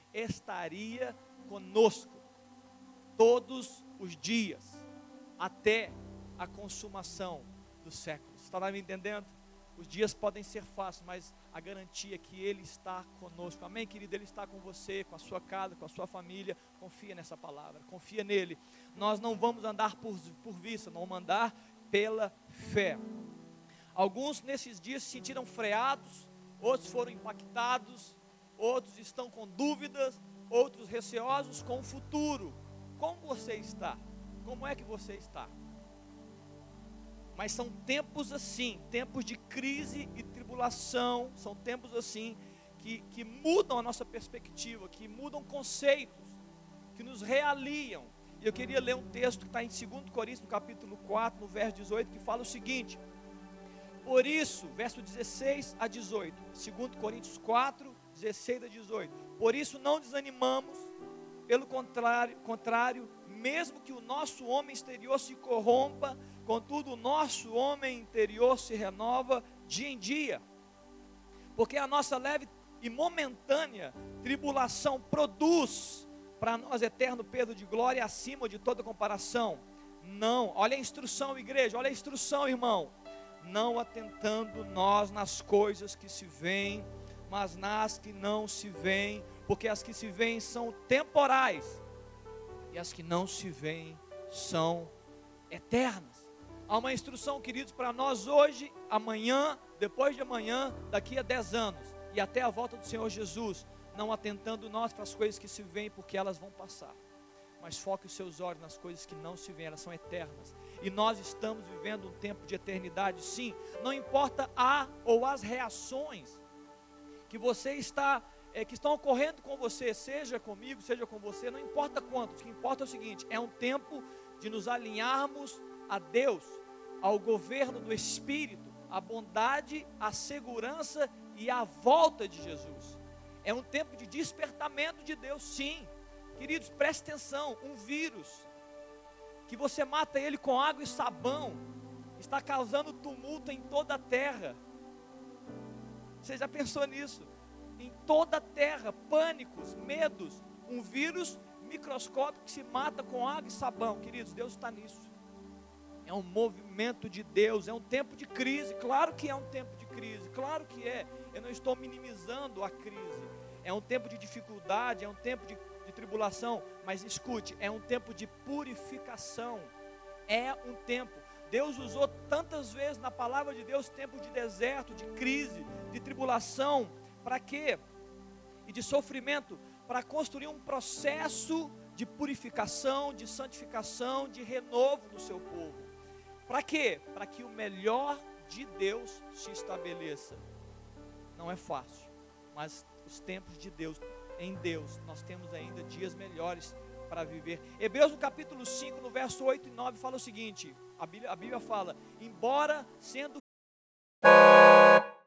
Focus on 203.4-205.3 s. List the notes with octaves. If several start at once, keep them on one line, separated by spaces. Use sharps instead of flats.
F3 G#3 B4 C#5 G#5